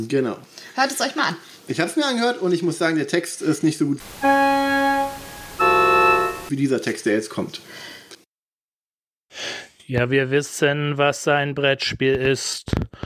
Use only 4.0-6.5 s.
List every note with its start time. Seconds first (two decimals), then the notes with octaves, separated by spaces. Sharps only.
4.23 C#4 G#5
5.59 C2 F3 F#4 A5 E6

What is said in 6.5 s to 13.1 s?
wie dieser Text, der jetzt kommt. Ja, wir wissen, was ein Brettspiel ist,